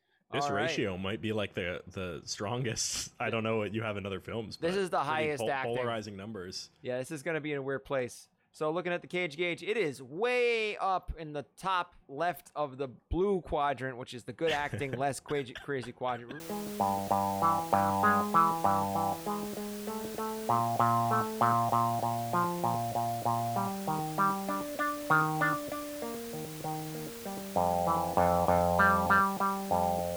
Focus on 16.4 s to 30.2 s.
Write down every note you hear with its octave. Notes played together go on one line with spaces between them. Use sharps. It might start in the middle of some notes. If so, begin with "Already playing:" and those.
Already playing: E3
G#3
G2
G2
E3
G2
G#3
E3
G2
E3
G#3
G#3
A3
A3
A#2
A#2
A3
A#2
A#2
A#2
F3
A#2
A#2
A#2
G3
D#3
G3
D4
D4
D#3
D4
D4
A#3
D#3
D#3
A#3
G3
F2
E3
F2
F2
G3
G3
G3
F2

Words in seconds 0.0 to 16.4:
This All right. ratio might be like the the strongest. I don't know what you have in other films. This but is the highest pol- acting. polarizing numbers. Yeah, this is gonna be in a weird place. So looking at the cage gauge, it is way up in the top left of the blue quadrant, which is the good acting, less crazy, crazy quadrant.